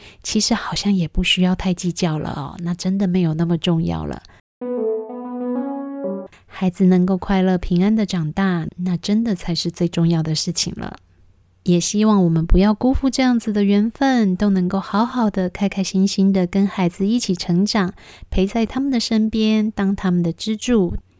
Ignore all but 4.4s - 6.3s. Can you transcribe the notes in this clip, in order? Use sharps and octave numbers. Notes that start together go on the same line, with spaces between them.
B3
A3
B3
B3
B3
C#4
G3